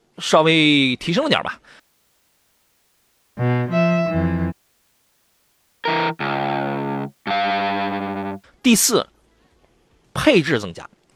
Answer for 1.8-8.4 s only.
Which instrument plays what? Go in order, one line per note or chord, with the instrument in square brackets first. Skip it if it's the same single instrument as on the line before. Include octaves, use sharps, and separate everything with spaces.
[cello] B2
F3 E5
F2 E3
[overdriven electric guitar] E3 A#4
C#2
G2 F5